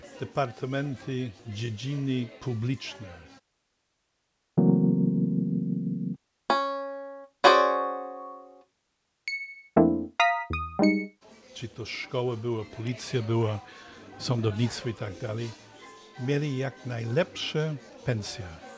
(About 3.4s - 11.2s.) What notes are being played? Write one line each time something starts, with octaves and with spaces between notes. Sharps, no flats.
C#3 E3 F#3 A3 A#3 C4
C#4
C#4 F#4 G#4 C5 D5
C#7
F2 A3 A#3 C4 D4 E4
F5 A#5 D#6 B6
E2 D#6
G3 G#3 D#4 C#7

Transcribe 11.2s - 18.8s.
czy to szkoła była, policja była, sądownictwo i tak dalej, mieli jak najlepsze pensje.